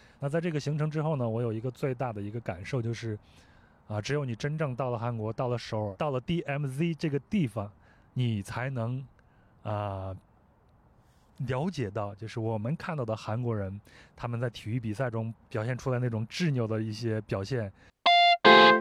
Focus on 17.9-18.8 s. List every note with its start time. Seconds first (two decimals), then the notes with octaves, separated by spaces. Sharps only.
18.07 F5
18.45 D#2 A3 F4 G4 G#4 C5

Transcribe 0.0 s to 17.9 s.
那在这个行程之后呢，我有一个最大的一个感受就是，啊，只有你真正到了韩国，到了首尔，到了 DMZ 这个地方，你才能啊。了解到，就是我们看到的韩国人，他们在体育比赛中表现出来那种执拗的一些表现，